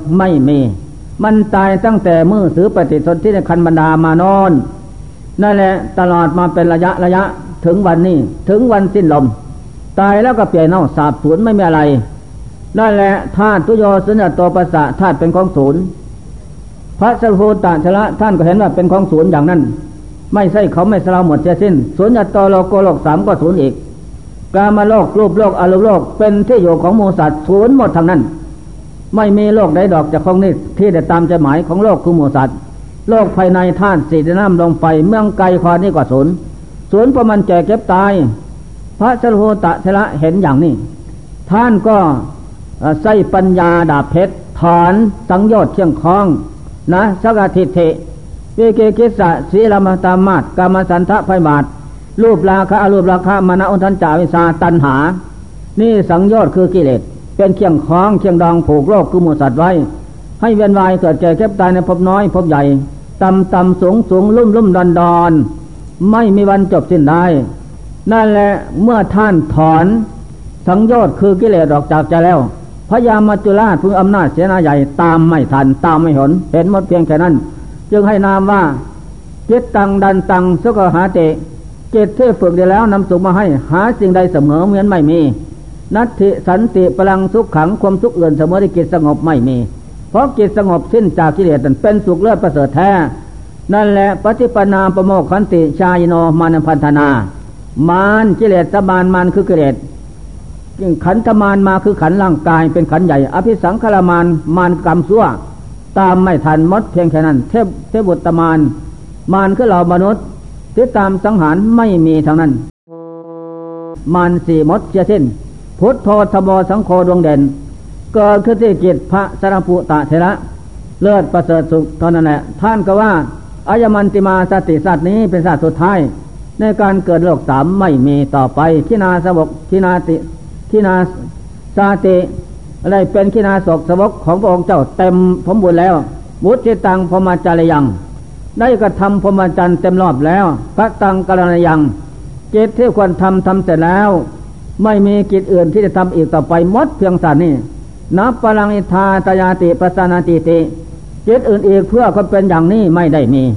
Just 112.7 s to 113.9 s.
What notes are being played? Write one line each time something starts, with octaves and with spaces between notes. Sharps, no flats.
E3
E3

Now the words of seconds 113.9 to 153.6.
มานสี่มดเสียสิ้นพุทโธธโมสังโฆดวงเด่นเกิดขึ้นที่กิจพระสารปุตะเทระเลิศประเสริฐสุขตอนนั้นแหละท่านก็ว่าอายมันติมาสติสัตว์นี้เป็นสัตว์สุดท้ายในการเกิดโลกสามไม่มีต่อไปทินาสบกทินาติทินาสาติอะไรเป็นขีนาศกสวกของพระองค์เจ้าเต็มสมบูรณ์แล้วบุตรตังพมาจารยังได้กระทำพมาจันเต็มรอบแล้ว พระตังกรณยังกิจที่ควรทำทำเสร็จแล้วไม่มีกิจอื่นที่จะทำอีกต่อไปมดเพียงสานนี้นับพลังอิทาตยาติปัสนาติติจิตอื่นอีกเพื่อคนเป็นอย่างนี้ไม่ได้มี